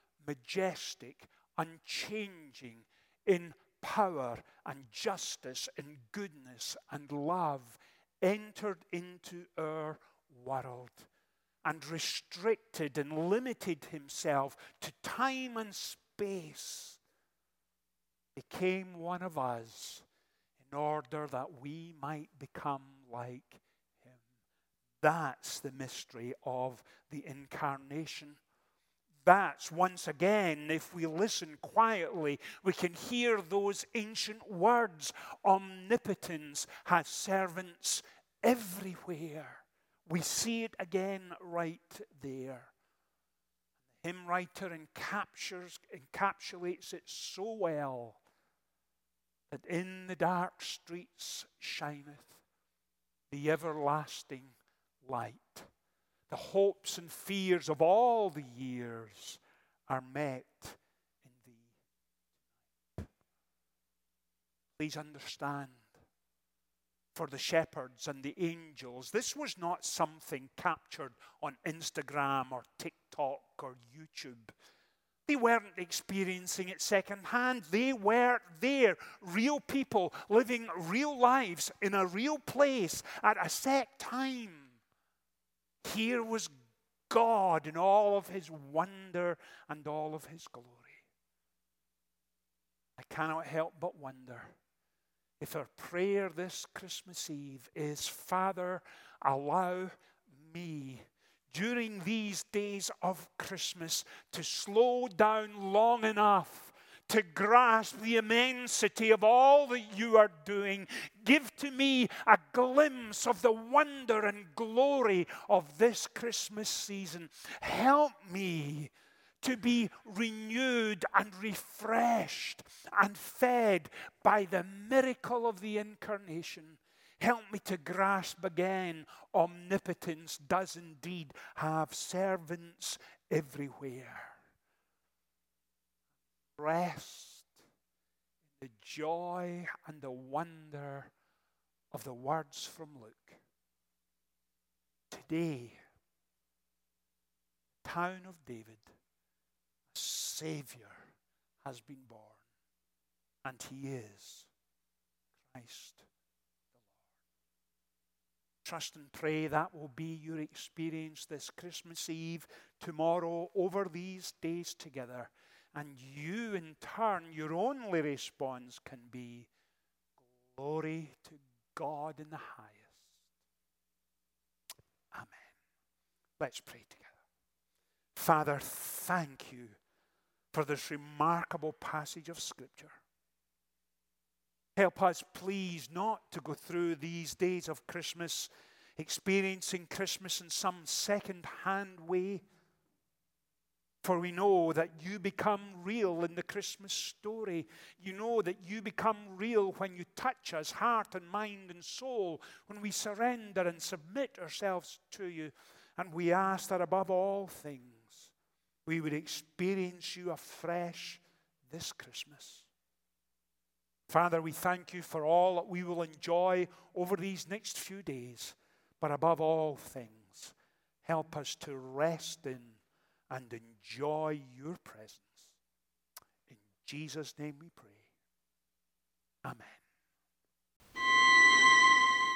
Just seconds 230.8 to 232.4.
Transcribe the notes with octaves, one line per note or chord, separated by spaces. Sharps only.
C6 B6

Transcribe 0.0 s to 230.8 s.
majestic, unchanging, in power and justice and goodness and love, entered into our world and restricted and limited himself to time and space, became one of us in order that we might become like him. That's the mystery of the incarnation. That's once again, if we listen quietly, we can hear those ancient words omnipotence has servants everywhere. We see it again right there. The hymn writer encaptures, encapsulates it so well that in the dark streets shineth the everlasting light. The hopes and fears of all the years are met in thee. Please understand for the shepherds and the angels. This was not something captured on Instagram or TikTok or YouTube. They weren't experiencing it secondhand. They were there, real people living real lives in a real place at a set time. Here was God in all of his wonder and all of his glory. I cannot help but wonder if our prayer this Christmas Eve is, Father, allow me during these days of Christmas to slow down long enough to grasp the immensity of all that you are doing. Give to me a glimpse of the wonder and glory of this Christmas season. Help me to be renewed and refreshed and fed by the miracle of the incarnation. Help me to grasp again omnipotence does indeed have servants everywhere. Rest in the joy and the wonder of the words from Luke. Today, town of David, Savior has been born, and he is Christ the Lord. Trust and pray that will be your experience this Christmas Eve, tomorrow, over these days together. And you, in turn, your only response can be glory to God in the highest. Amen. Let's pray together. Father, thank you for this remarkable passage of Scripture. Help us, please, not to go through these days of Christmas experiencing Christmas in some second hand way. For we know that you become real in the Christmas story. You know that you become real when you touch us, heart and mind and soul, when we surrender and submit ourselves to you. And we ask that above all things, we would experience you afresh this Christmas. Father, we thank you for all that we will enjoy over these next few days. But above all things, help us to rest in and enjoy your presence. In Jesus' name we pray. Amen.